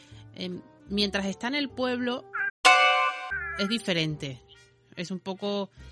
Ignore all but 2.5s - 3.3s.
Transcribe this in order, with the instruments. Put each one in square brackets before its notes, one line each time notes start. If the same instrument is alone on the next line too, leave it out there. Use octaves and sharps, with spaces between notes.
[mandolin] C5 D5 F#5